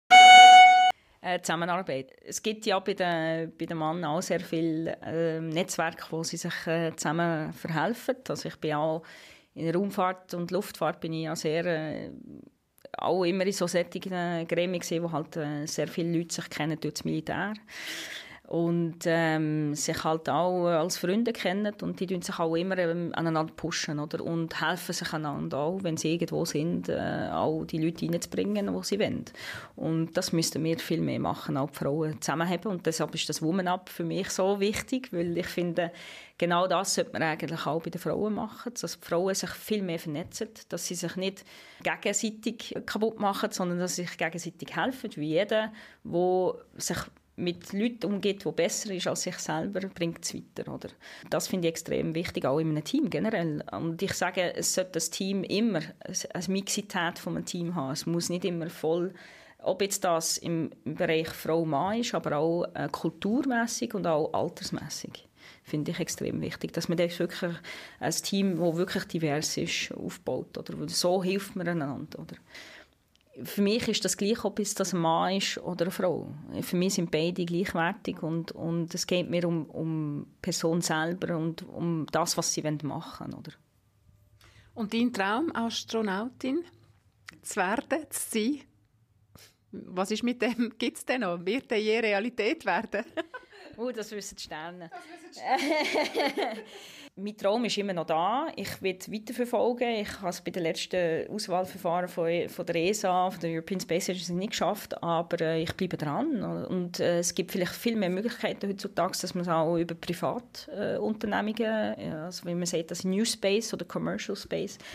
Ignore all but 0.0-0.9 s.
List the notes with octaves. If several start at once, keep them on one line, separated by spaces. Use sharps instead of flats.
F#5